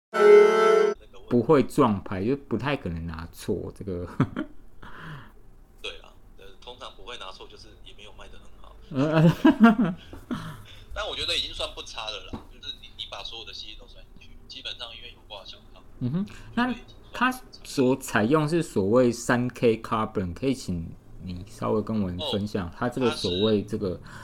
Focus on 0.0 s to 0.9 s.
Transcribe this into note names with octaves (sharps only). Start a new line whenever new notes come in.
F#3 G#3 A3 G#4 F#6